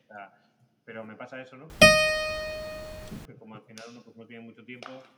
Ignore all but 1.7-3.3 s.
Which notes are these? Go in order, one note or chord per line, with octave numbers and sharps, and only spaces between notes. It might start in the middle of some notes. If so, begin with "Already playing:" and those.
D#5